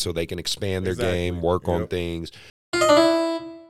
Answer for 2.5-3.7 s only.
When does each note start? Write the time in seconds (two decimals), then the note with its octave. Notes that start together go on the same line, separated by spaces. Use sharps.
2.73 F4
2.81 D#5
2.89 D4
2.97 E4